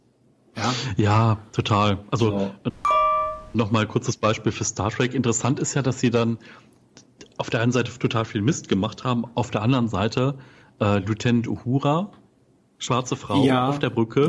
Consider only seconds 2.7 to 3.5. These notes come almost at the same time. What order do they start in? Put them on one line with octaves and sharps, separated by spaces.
D6 B5 D#5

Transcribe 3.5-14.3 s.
nochmal kurzes Beispiel für Star Trek. Interessant ist ja, dass sie dann auf der einen Seite total viel Mist gemacht haben, auf der anderen Seite äh, Lieutenant Uhura, schwarze Frau ja, auf der Brücke.